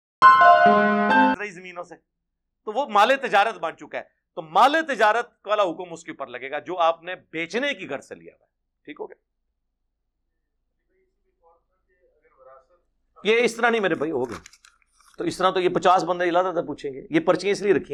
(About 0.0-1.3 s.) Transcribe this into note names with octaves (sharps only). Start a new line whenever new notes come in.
C6 E6 F#6
D#5 F5
G#3
C4 A5 G6